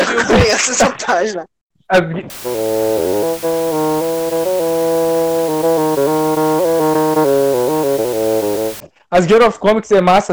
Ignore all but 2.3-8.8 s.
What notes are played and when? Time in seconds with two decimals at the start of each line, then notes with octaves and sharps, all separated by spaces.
2.45 B2
2.55 A2
2.98 E2
3.06 F#2
3.13 G#2
3.23 E3
3.43 E3
3.73 D#3
4.01 E3
4.31 E3
4.45 F#3
4.60 E3
5.49 D#3
5.63 E3
5.78 D#3
5.97 C#3
6.07 D#3
6.36 D#3
6.60 F#3
6.65 E3
6.80 D#3
6.95 D#3
7.16 D#3
7.25 C#3
7.54 B2
7.68 D#3
7.84 C#3
7.98 A2
8.05 B2
8.13 A2
8.42 G#2
8.56 A2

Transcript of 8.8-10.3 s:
as Girl of Comics é massa,